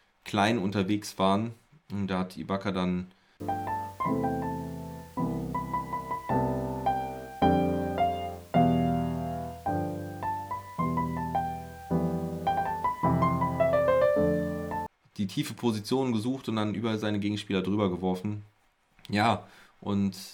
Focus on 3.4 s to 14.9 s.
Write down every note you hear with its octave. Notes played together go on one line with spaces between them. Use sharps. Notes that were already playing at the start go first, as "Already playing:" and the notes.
Already playing: G2 F3 A3
G5
A5
C6
E2 C3 E3 A3 C4 B5
G5
A5
C2 C3 E3 B3 B5
B5
B5
B5
B5
C2 C3 G3 B3 A5
G5
F2 D3 G3 C4 G5
F5
E2 B2 G3 F5
G2 D3 F3 G5
A5
B5
E2 B2 G3 C6
B5
A5
G5
F2 E3 G3 B3
G5
G5
A5
B5
F2 C3 E3 B5
C6
B5
E5
D5
C5
D5
F2 D3 A3
A5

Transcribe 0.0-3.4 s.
klein unterwegs waren. Und da hat Ibaka dann